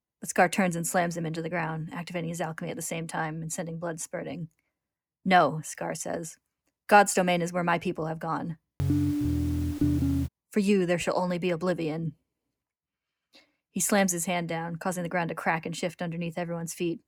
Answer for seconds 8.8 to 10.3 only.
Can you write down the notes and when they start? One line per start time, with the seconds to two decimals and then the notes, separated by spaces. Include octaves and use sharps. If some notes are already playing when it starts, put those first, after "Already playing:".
Already playing: F#2 C#3
8.90 D4
9.21 E2 B2
9.81 E2 C3 D4
10.02 C#4